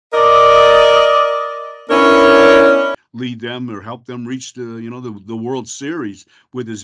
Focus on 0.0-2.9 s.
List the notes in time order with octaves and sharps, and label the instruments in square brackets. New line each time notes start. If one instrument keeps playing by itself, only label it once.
[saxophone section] A#4 D5 D#5
B3 C#4 D4 E4 A#4 C#5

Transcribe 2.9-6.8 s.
lead them or help them reach the you know the the World Series with his